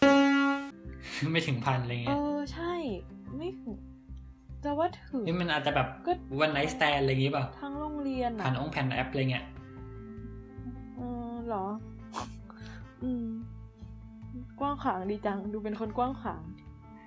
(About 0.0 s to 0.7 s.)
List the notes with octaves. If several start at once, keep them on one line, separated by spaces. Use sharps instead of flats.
C#4